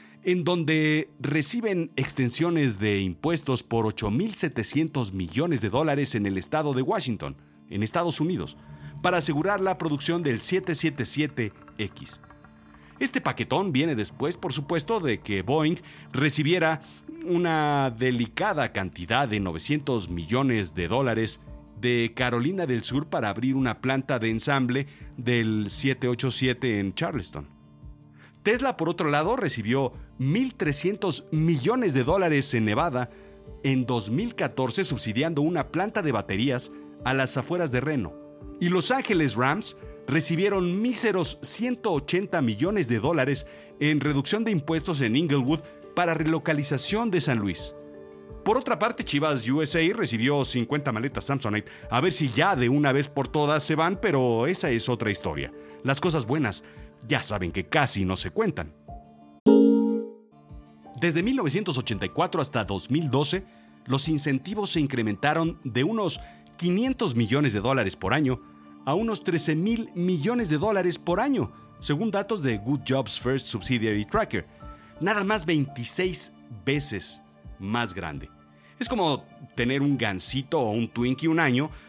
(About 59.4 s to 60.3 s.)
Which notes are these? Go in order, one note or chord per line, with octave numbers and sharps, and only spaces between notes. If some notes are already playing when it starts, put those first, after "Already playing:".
A3 C#4 G#4 A#4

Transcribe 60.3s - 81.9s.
Desde 1984 hasta 2012, los incentivos se incrementaron de unos 500 millones de dólares por año a unos 13 mil millones de dólares por año, según datos de Good Jobs First Subsidiary Tracker. Nada más 26 veces más grande. Es como tener un gansito o un Twinkie un año